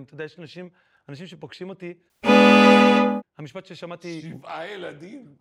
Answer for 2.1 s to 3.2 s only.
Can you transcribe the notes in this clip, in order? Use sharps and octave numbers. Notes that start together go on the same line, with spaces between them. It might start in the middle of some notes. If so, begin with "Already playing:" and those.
G#3 B3 D4 G#4 B4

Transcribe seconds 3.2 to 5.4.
המשפט ששמעתי, שבעה ילדים?